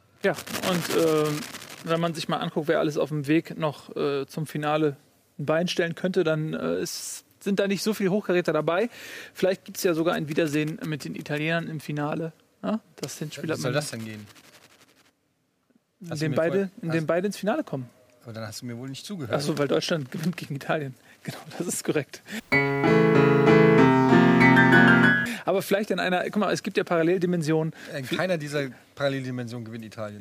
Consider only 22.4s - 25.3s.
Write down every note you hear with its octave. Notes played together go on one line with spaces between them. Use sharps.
C#3 B6 C#7
E3 A3
C#3
E3 A3
C3
F3 A#3
C3 B6 C#7
G6 A6
F3 A#3 F#6 G#6
F6 G6
F#6 G#6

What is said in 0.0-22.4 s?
Ja, und ähm, wenn man sich mal anguckt, wer alles auf dem Weg noch äh, zum Finale ein Bein stellen könnte, dann äh, ist, sind da nicht so viele Hochkaräter dabei. Vielleicht gibt es ja sogar ein Wiedersehen mit den Italienern im Finale. Ja, das sind Spieler, Wie soll das denn gehen? in, dem beide, in dem beide ins Finale kommen. Aber dann hast du mir wohl nicht zugehört. Achso, weil Deutschland gewinnt gegen Italien. Genau, das ist korrekt.